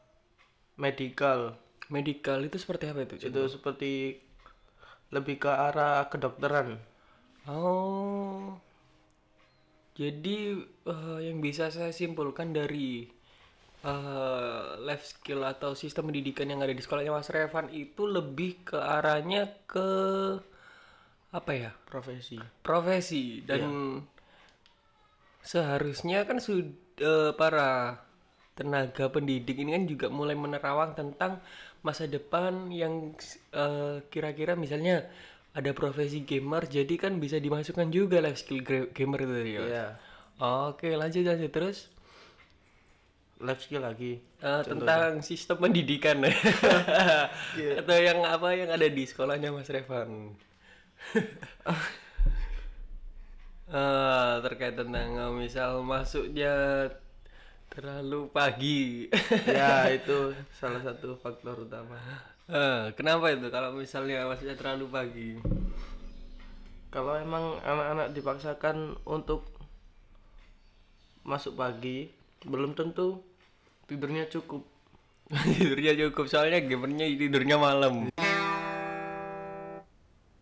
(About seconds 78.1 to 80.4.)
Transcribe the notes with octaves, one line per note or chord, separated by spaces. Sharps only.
E3 G3